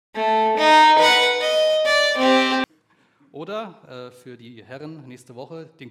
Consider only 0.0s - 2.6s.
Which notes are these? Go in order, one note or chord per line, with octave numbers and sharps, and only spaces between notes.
A3
D#4
B4 F#5
D#5
D5
C4 G4